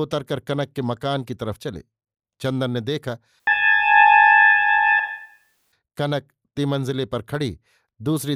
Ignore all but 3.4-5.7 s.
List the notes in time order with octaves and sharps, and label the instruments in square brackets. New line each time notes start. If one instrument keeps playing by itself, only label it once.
[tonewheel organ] G#5 A5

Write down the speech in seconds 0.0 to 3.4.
उतरकर कनक के मकान की तरफ़ चले। चंदन ने देखा,